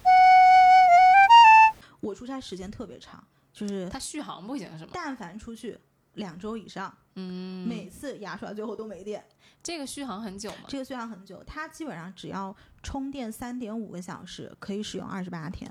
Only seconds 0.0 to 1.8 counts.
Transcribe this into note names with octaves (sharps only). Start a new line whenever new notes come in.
F#5
F5
F#5
G5
A#5
A5